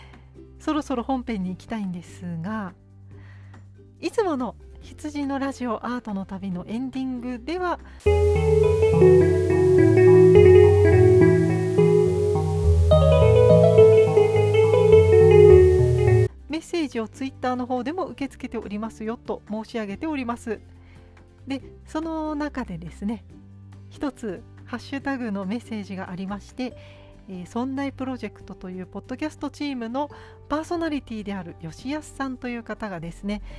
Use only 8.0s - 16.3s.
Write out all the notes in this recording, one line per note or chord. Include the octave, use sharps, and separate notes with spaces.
E2 G#4
D#3 A4
F#2 B4
A4
C#3 E3
F#4
F#2 E4
C#3 E3 F#4
A2 E4
F#4
E3
F#4
F#2 G#4
F#4
G#4
D#3
E4
A2 F#4
E3 E4
A2 F#4
E3 G#4
F#2
D#3
E2
D#3 D#5
C#5
B4
A2 A4
B4
E3 D#5
E5
G#2 A4
B4
A4
D#3
G#4
G#2 G#4
A4
E3
B4
F#2 A4
F#4
D#3
G#4
E2 F#4
B2
G#4
A2 F#4